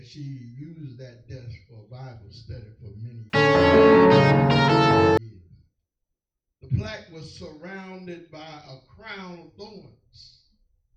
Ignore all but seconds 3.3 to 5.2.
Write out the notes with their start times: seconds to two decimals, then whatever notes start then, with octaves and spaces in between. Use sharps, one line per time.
3.34 D3 C#4
3.55 F2
3.73 A3
3.93 F#3
4.12 C#3 D#4
4.31 D#2
4.50 D#2 A#4
4.69 E3 A4
4.90 F#2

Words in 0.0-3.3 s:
she used that desk for Bible study for many